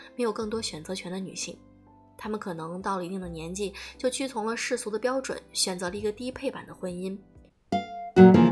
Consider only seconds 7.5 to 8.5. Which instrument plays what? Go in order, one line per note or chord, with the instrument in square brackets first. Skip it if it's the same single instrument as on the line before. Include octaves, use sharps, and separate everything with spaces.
[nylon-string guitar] F5
A#2 F#3 F#4
C#3 E3 F3 A#3